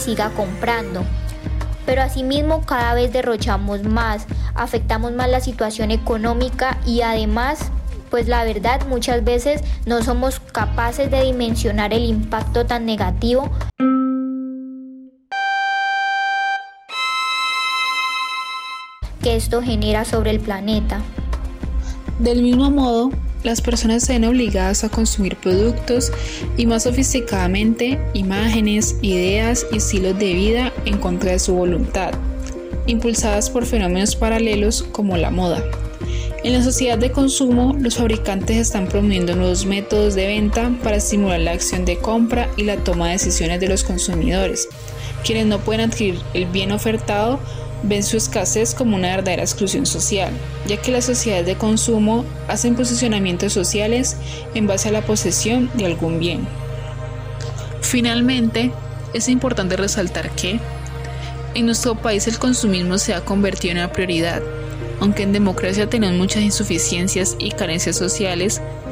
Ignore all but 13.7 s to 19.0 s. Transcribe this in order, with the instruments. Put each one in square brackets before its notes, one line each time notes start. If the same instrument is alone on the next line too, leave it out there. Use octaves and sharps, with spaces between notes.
[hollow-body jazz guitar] C4
[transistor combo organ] G5
[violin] C6 E6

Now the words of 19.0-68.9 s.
que esto genera sobre el planeta. Del mismo modo, las personas se ven obligadas a consumir productos y más sofisticadamente imágenes, ideas y estilos de vida en contra de su voluntad, impulsadas por fenómenos paralelos como la moda. En la sociedad de consumo, los fabricantes están promoviendo nuevos métodos de venta para estimular la acción de compra y la toma de decisiones de los consumidores, quienes no pueden adquirir el bien ofertado ven su escasez como una verdadera exclusión social, ya que las sociedades de consumo hacen posicionamientos sociales en base a la posesión de algún bien. Finalmente, es importante resaltar que en nuestro país el consumismo se ha convertido en una prioridad. Aunque en democracia tenemos muchas insuficiencias y carencias sociales,